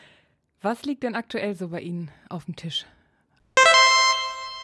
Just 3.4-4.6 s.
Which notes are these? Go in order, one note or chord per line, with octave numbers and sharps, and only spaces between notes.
C5
E5
C6